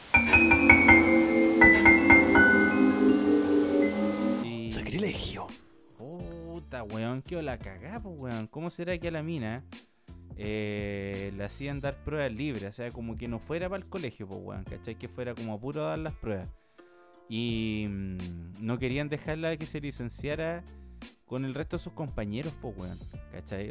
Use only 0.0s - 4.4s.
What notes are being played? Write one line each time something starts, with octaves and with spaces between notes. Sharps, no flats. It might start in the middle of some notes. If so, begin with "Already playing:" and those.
A#3 D7
E4 D#7
C#4 D7
A#3 C#7
E4 C7
C5
A4
E4
G#3 B6
E4
C7
C#4
C7
G4
G#3 F#6
D#4
C4
G#4
D4
A#4
G4
C#5
G#3
D#4
B3